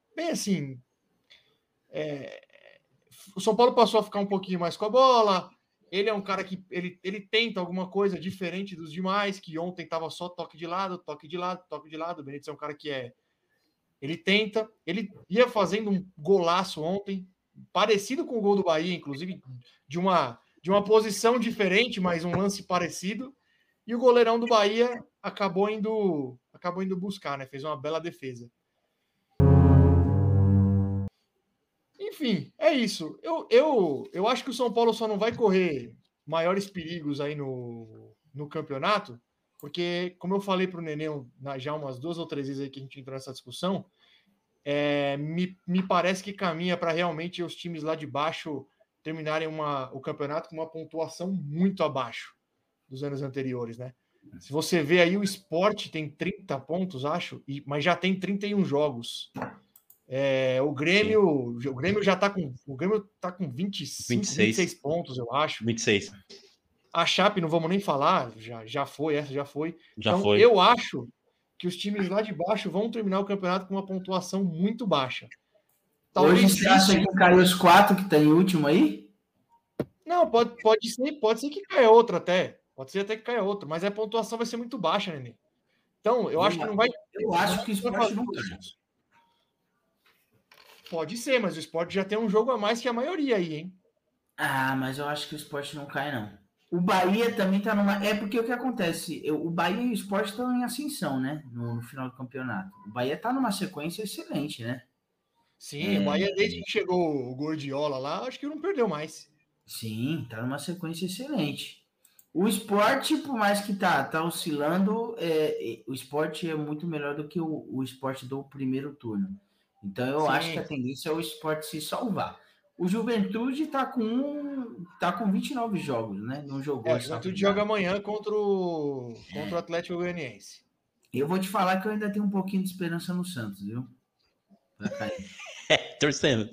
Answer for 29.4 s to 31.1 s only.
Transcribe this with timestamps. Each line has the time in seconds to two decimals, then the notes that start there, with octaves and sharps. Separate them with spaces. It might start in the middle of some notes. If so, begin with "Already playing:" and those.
Already playing: F2 C#3
30.09 G2